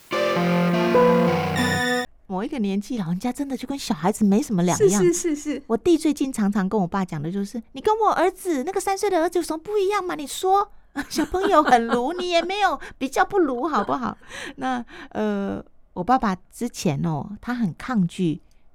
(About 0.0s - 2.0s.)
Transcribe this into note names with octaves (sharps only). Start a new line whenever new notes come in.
F4 G4 C5 D5
F3
A#3 E5
B4
F#2 D#3 F#5
B3 A6 A#6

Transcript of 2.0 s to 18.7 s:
某一个年纪，老人家真的就跟小孩子没什么两样。是是是是。我弟最近常常跟我爸讲的就是：“你跟我儿子那个三岁的儿子有什么不一样吗？你说小朋友很卢，你也没有比较不卢，好不好？”那呃，我爸爸之前哦，他很抗拒